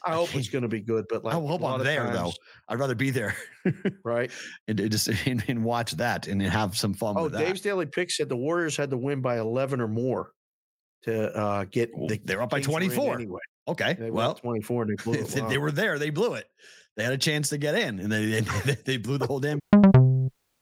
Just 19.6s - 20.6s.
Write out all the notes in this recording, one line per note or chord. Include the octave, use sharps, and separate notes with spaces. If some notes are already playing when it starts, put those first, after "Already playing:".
G#3
G3
C3